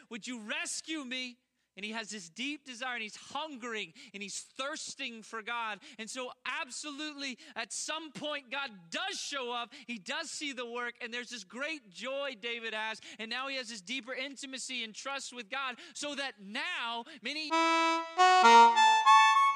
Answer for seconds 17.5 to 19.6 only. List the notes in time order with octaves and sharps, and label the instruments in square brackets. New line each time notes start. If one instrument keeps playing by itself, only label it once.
[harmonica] E4
F#4
A#3 A#4
A5
A5 C#6
C#6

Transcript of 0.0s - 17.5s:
Would you rescue me? And he has this deep desire and he's hungering and he's thirsting for God. And so, absolutely, at some point, God does show up. He does see the work, and there's this great joy David has. And now he has this deeper intimacy and trust with God, so that now, many